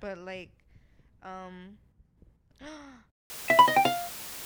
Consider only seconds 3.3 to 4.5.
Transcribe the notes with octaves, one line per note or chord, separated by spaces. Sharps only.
E5
B5
D#5
G5
F5